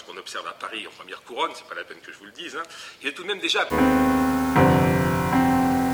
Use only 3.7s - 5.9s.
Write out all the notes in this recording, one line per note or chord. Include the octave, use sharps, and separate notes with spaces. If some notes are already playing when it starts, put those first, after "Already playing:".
Already playing: D#2 D#3 G#3 B3
C4
G1 F2 C3
C4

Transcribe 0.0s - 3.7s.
qu'on observe à Paris en première couronne, c'est pas la peine que je vous le dise, hein, il est tout de même déjà